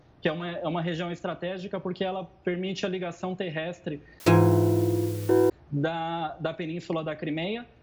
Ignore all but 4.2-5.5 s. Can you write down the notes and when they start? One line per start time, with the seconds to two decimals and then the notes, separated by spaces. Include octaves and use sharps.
4.26 G#2 E3 E4 F4 G#5
5.29 E4 F#4 B4